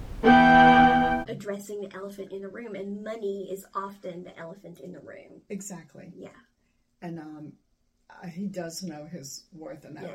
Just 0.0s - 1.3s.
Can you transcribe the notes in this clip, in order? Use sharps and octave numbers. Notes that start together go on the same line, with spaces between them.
E3 B3 G5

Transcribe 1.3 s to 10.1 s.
addressing the elephant in the room, and money is often the elephant in the room. Exactly. Yeah. and um, he does know his worth in that Yes.